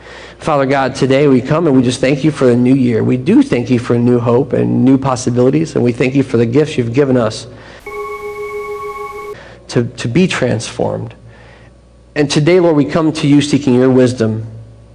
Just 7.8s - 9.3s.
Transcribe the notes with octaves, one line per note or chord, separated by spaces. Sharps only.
G#4 C#6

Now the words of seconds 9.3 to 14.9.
to, to be transformed. And today, Lord, we come to you seeking your wisdom,